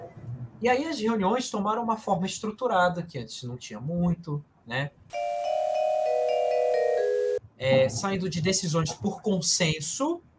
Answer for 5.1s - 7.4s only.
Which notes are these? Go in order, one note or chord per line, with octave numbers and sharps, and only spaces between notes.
D5 F5
D#5 F#5
D#5 F#5
B4 D#5
F#5
D5 F5
B4 D#5
A#4 D5
G#4 B4